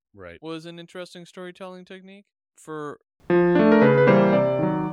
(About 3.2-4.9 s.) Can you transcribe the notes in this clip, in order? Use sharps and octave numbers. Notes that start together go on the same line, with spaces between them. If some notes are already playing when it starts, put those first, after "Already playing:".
F3
A3 D4
A#4
C#3 B4
B4
E3 G3 A#3 C5
C3 D5
D#3 F#3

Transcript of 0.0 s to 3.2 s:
right was an interesting storytelling technique for